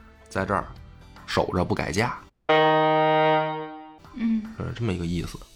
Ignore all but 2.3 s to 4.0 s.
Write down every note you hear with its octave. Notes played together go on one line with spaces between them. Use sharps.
D#3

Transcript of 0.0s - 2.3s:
在这儿守着不改嫁，